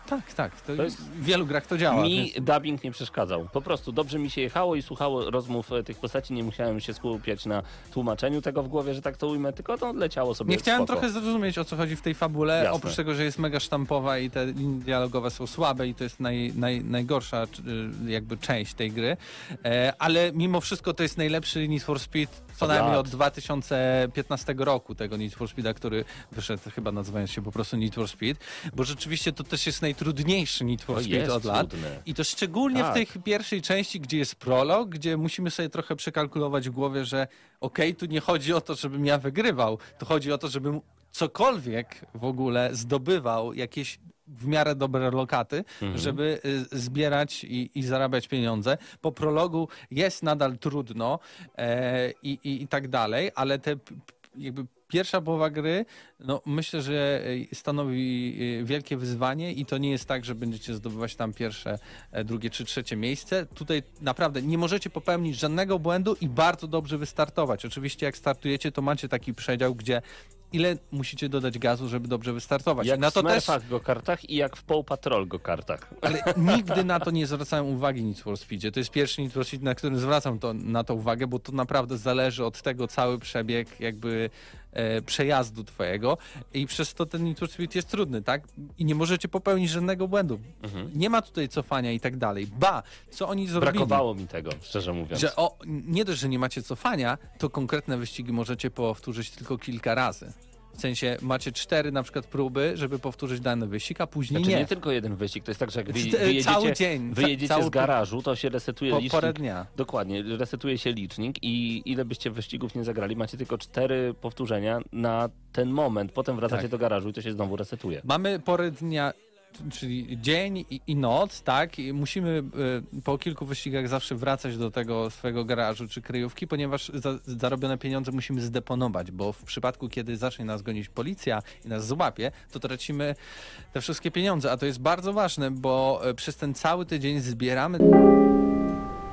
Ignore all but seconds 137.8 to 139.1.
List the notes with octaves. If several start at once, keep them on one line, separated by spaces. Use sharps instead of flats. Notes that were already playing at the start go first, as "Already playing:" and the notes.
Already playing: F3 G#3 C#4 F4
G4